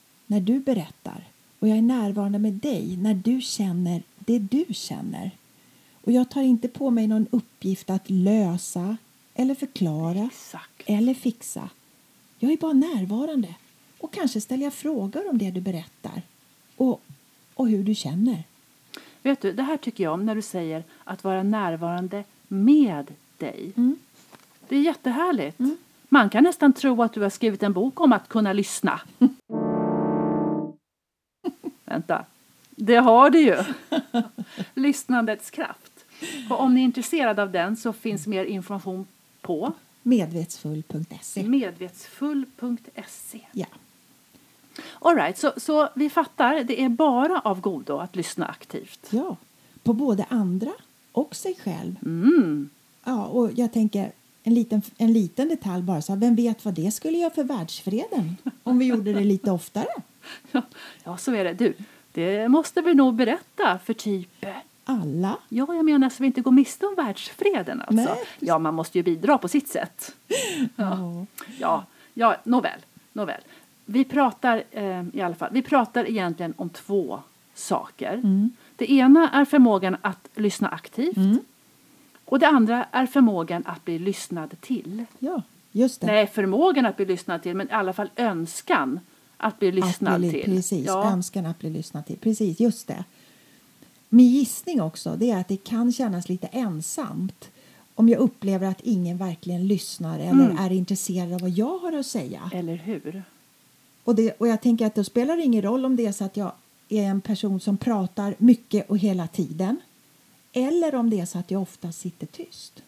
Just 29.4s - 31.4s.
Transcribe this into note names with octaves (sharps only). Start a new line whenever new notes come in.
D#3 F#3 A3 D4 D#4 F4